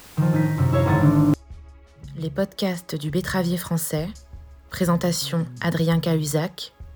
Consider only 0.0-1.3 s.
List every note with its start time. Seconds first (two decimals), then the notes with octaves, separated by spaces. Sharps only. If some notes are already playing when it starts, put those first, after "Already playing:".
0.17 D#3 F3
0.32 A2 D#4 G6 B6
0.57 F#2 C3
0.72 E4 C#5 F5 A#5
0.86 G#1 D3 F#5 D#6 F#6 A6
1.01 D3 D#3 D4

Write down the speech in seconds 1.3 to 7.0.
Les podcasts du Betravier français. Présentation Adrien Cahuzac.